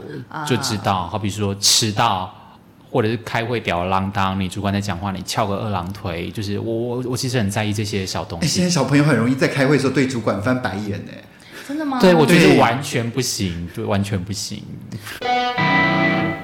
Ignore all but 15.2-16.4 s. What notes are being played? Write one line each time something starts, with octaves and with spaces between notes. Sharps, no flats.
B4 F#5
F#2 D#3 E4